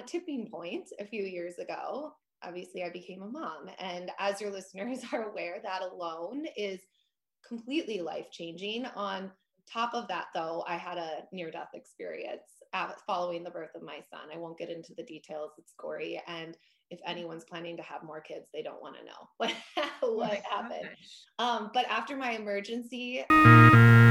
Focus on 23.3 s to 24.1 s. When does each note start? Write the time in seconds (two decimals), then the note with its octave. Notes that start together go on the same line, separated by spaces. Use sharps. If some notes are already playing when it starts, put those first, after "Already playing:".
Already playing: D#4
23.45 A#2
23.73 A#2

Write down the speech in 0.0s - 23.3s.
a tipping point a few years ago. Obviously, I became a mom. And as your listeners are aware, that alone is completely life changing. On top of that, though, I had a near death experience following the birth of my son. I won't get into the details, it's gory. And if anyone's planning to have more kids, they don't want to know what, what happened. Um, but after my emergency